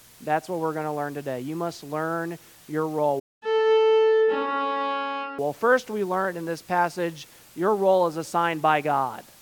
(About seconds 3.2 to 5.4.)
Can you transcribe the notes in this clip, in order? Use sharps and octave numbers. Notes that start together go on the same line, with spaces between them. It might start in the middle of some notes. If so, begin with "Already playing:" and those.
A4
C#4